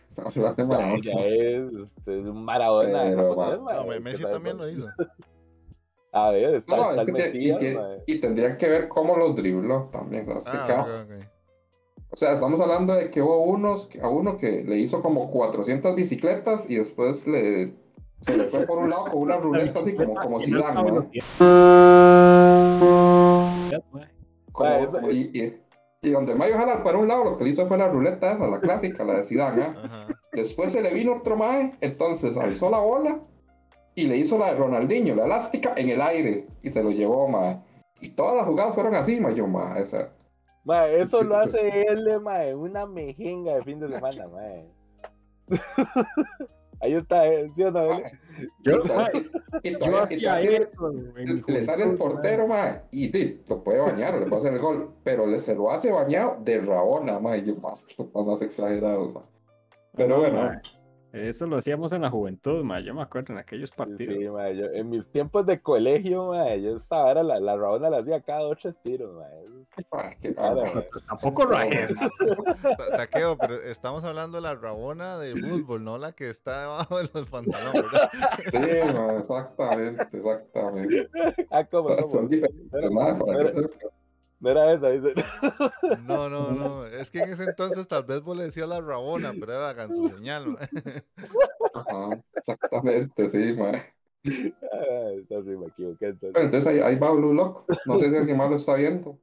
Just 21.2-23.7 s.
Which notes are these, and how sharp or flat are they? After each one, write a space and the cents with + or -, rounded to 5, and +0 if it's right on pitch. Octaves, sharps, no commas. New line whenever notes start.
F3 +30
F3 +20